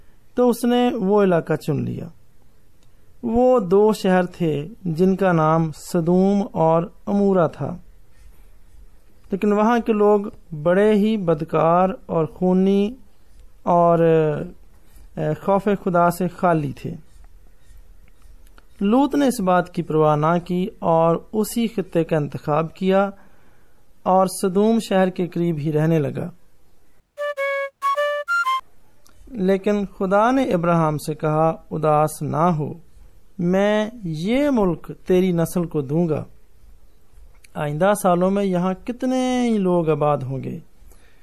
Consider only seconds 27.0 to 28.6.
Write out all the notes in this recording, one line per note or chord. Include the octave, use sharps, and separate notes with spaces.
D5
C#5
C#6
D5
F6
C6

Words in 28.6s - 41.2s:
लेकिन खुदा ने इब्राहिम से कहा, उदास ना हो। मैं ये मुल्क तेरी नस्ल को दूँगा। आइंदा सालों में यहाँ कितने ही लोग आबाद होंगे?